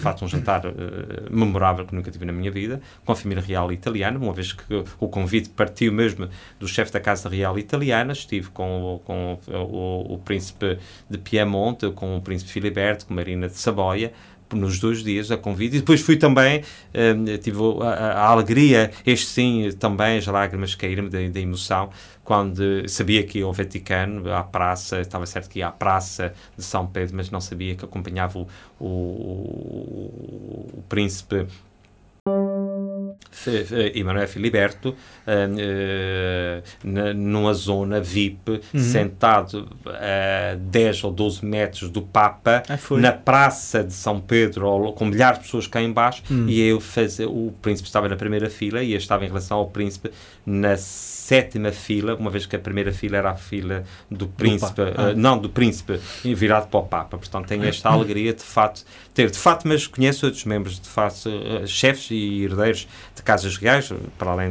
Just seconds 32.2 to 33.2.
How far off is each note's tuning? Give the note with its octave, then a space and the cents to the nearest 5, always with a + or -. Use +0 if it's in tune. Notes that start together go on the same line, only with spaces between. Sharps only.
G3 +10 D5 +0